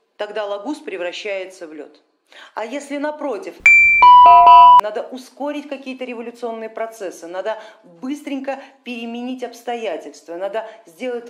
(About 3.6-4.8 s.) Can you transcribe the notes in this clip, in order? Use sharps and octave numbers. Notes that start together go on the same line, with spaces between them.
D7
B5
F5
B5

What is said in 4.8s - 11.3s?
надо ускорить какие-то революционные процессы, надо быстренько переменить обстоятельства, надо сделать